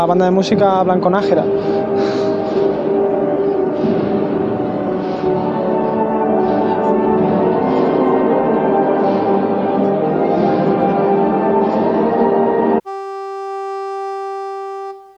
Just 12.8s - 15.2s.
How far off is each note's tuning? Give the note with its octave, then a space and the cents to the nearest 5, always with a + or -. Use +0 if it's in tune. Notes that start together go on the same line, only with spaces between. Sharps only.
G4 -5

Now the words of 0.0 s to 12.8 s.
banda de música Blanco Nájera.